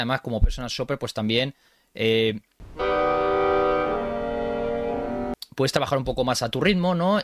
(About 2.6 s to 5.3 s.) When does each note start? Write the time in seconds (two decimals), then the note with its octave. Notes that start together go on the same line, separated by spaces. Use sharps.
2.77 D#3 G3 B3 G4
3.85 C#3 G3 A#3
4.93 A#2 G3 B3